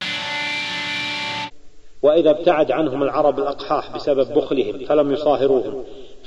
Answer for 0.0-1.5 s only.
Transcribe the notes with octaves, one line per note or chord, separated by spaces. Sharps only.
F#3 D4